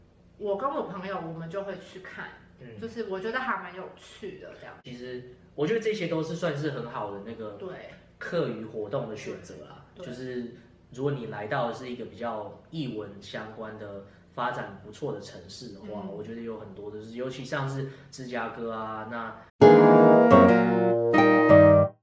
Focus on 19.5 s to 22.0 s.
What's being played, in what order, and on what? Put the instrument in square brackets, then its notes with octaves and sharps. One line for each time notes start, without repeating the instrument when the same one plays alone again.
[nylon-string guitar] D#3 D4 G#4 [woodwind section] E3 G#3 [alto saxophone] A#3
[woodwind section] C#2 E4 C#6 [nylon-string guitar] F#2 G3 C4
[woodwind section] A#2 [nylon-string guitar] F#3 F4
[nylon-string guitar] G3 G5 [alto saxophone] D#4
[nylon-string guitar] G2 D#3 [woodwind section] D5